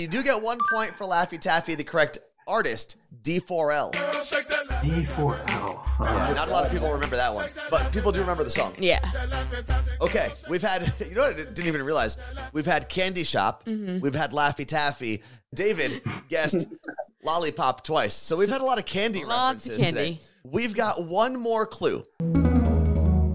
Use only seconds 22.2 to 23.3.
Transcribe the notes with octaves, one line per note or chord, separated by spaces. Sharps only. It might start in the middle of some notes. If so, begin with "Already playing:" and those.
Already playing: E3
D#2 C#4
B3
A#3
D#2 G#3
G#3
D#2
F#3